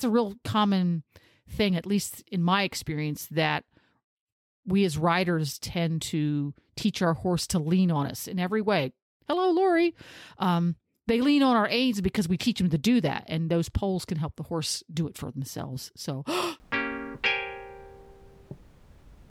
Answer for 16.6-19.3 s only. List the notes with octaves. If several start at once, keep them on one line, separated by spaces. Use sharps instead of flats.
A#3 C#4 G4
G4 A#4 C5 C#5 G5 G#5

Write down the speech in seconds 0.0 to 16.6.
a real common thing, at least in my experience, that we as riders tend to teach our horse to lean on us in every way. Hello, Lori. Um, they lean on our aids because we teach them to do that, and those poles can help the horse do it for themselves. So,